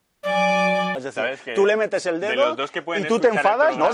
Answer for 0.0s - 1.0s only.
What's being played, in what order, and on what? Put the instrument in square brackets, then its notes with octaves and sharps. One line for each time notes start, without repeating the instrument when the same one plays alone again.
[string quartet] F#3 G#5 D6 [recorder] D5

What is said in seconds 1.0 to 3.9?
Es decir, ¿Sabes que tú le metes el de dedo los dos que y tú te enfadas, ¿no?